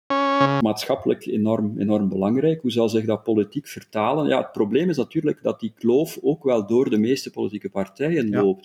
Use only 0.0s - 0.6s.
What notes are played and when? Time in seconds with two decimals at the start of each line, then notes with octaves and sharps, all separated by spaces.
0.10 C#4
0.41 C#3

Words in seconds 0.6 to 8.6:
maatschappelijk enorm, enorm belangrijk. Hoe zal zich dat politiek vertalen? Ja, het probleem is natuurlijk dat die kloof ook wel door de meeste politieke partijen loopt.